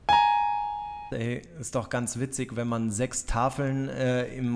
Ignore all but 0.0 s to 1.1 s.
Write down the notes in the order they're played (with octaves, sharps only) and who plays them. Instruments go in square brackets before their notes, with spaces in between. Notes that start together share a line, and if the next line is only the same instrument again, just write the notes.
[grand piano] G#5 A#5